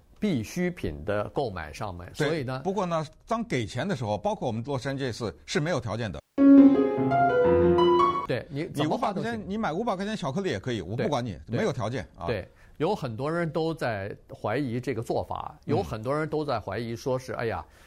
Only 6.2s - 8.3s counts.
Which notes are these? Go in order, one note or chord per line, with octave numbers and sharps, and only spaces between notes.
C#4
C4
G#4
C3
F5
B4
F2
F3
B5
C#6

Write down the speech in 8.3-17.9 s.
对你，你五百块钱，你买五百块钱巧克力也可以，我不管你，没有条件啊。对，有很多人都在怀疑这个做法，有很多人都在怀疑，说是、嗯、哎呀，